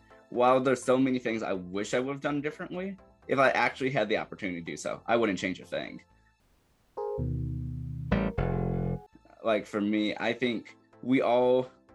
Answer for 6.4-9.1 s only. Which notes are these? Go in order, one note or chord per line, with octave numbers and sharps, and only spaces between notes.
G#4 A#4 C5
D2 B2 D#3
A1 G3 A#4
F1 G#4 F#5 G#5